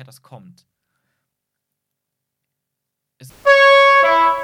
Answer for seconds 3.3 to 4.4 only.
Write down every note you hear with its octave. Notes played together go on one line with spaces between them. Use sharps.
C#5
E4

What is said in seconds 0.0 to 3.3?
das kommt. Es,